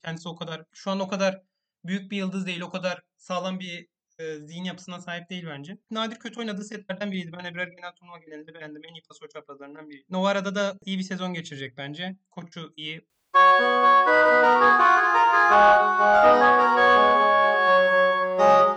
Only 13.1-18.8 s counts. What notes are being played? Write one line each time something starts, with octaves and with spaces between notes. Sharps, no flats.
F#4 C#5 C#6
B3
F#4
D#4 B4 B5
B4 B5
B3
A#4 A#5
F#4
G#4 G#5
F4 F#4 F#5
G#4 G#5
F4
A#4 A#5
F4
G#4 G#5
G#3 F#4 F#5
F#4
G#3
F5
B3 D#4 D#5
D#5
C#4 C#5
F#4
A#4 A#5
B3
C#5 C#6
G#3
G#3
F#4
F#3
F#3
F#3
G#3 D#5 D#6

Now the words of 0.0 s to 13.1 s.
Kendisi o kadar şu an o kadar büyük bir yıldız değil. O kadar sağlam bir e, zihin yapısına sahip değil bence. Nadir kötü oynadığı setlerden biriydi. Ben Ebrar genel turnuva genelinde beğendim. En iyi pasör çaprazlarından biri. Novara'da da iyi bir sezon geçirecek bence. Koçu iyi.